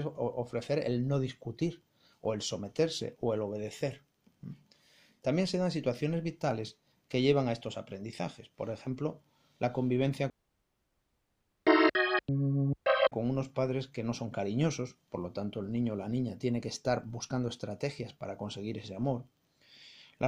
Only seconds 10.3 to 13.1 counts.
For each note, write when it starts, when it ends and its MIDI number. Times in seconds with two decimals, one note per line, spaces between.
11.67 11.89 63
11.67 11.89 64
11.67 11.89 66
11.67 11.89 69
11.67 11.89 82
11.67 11.89 84
11.95 12.18 66
11.95 12.18 75
11.95 12.18 80
12.28 12.73 49
12.86 13.07 72
12.86 13.07 73
12.86 13.07 75
12.86 13.07 76
12.86 13.07 79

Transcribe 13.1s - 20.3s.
con unos padres que no son cariñosos, por lo tanto el niño o la niña tiene que estar buscando estrategias para conseguir ese amor. La